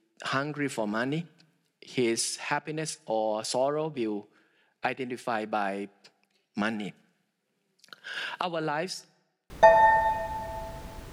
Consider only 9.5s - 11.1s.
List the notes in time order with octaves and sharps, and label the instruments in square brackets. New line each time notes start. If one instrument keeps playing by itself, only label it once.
[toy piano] E5 A5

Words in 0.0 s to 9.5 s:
hungry for money. His happiness or sorrow will identify by money. Our lives